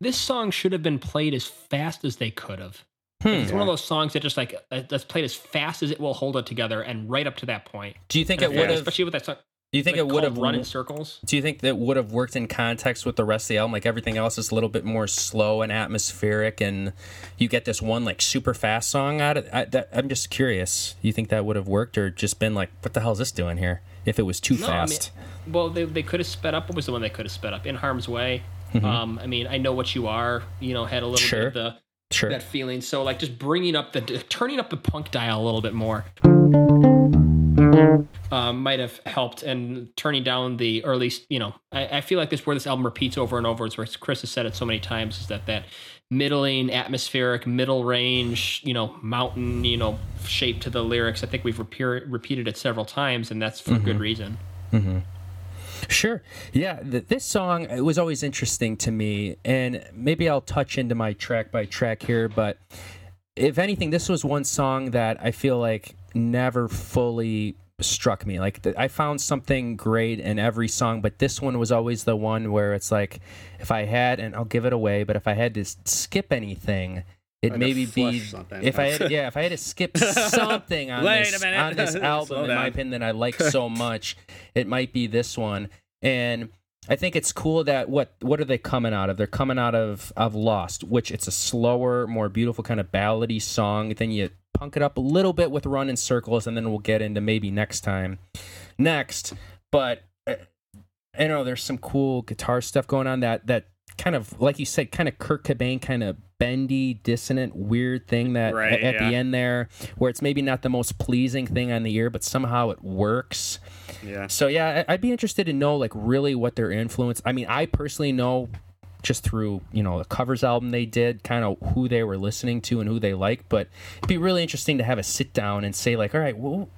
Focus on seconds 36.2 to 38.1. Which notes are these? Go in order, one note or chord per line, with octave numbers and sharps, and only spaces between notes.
D3 F3
D4
D3
C4
D#2
D3
D#3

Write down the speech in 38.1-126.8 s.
um, might have helped, and turning down the or at least you know I, I feel like this where this album repeats over and over. It's where Chris has said it so many times is that that middling atmospheric middle range you know mountain you know shape to the lyrics. I think we've repeat, repeated it several times, and that's for good reason. Mm-hmm. Sure. Yeah, th- this song it was always interesting to me, and maybe I'll touch into my track by track here. But if anything, this was one song that I feel like never fully struck me. Like th- I found something great in every song, but this one was always the one where it's like, if I had, and I'll give it away, but if I had to skip anything. It maybe be something. if I had yeah if I had to skip something on this on this album in my opinion that I like so much it might be this one and I think it's cool that what what are they coming out of? They're coming out of of Lost, which it's a slower, more beautiful kind of ballady song. Then you punk it up a little bit with Run in Circles, and then we'll get into maybe next time. Next, but uh, I know there's some cool guitar stuff going on that that kind of like you said, kind of Kurt Cobain, kind of bendy, dissonant, weird thing that Right, at, at the end there, where it's maybe not the most pleasing thing on the ear, but somehow it works. Yeah. So yeah, I'd be interested to know like really what their influence. I mean, I personally know just through you know the covers album they did, kind of who they were listening to and who they like. But it'd be really interesting to have a sit down and say like, all right, well,